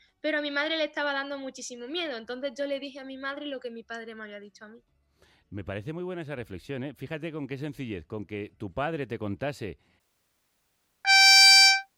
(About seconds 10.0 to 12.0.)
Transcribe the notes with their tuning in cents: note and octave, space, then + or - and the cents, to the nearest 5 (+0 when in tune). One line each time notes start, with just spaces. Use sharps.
G5 -10